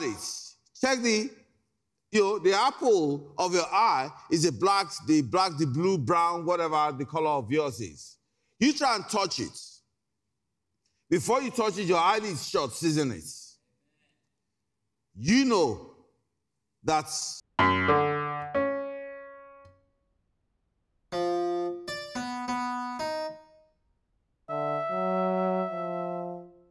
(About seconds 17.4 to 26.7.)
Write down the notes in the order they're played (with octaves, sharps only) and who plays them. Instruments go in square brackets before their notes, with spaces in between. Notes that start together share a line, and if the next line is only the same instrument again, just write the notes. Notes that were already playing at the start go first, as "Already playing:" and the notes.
[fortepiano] F#2
D3
C#4
[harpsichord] F3
D5
B3
B3
D#4
[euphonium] D3 [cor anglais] E5
[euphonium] F#3
F3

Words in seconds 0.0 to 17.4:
it. Check the, you know, the apple of your eye is the black, the black, the blue, brown, whatever the color of yours is. You try and touch it. Before you touch it, your eye is shut, isn't it? You know that